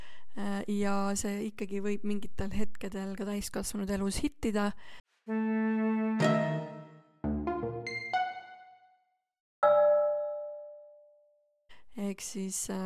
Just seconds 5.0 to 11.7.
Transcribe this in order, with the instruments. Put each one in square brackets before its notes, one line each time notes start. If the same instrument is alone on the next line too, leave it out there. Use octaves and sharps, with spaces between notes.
[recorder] A3
[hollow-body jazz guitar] D#3 D#5 E5
[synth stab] D2
F4
A#2
C7
F#5
[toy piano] D5 G#5 E6